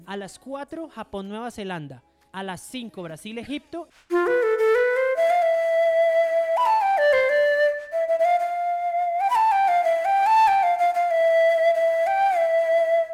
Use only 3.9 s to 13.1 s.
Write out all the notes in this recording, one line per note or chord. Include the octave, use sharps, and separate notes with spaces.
F4
B4
A4
A4
B4
C5
E5
F5
E5
B5
A5
G5
D5
C5
D5
E5
E5
E5
F5
F5
G5
B5
A5
G5
F5
E5
G5
A5
G5
F5
F5
F5
E5
E5
G5
E5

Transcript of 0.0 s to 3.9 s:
A las 4, Japón-Nueva Zelanda. A las 5, Brasil-Egipto.